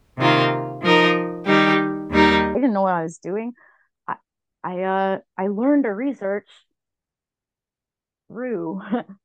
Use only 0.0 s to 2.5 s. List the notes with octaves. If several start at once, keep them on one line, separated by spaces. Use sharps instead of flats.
C3 D#3 A#3 F4
F3 D#4 A#4 D#5
D#3 G3 D#4 G4
D#2 D#3 G3 D#4 A#4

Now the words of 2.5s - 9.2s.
didn't know what I was doing I uh I learned to research through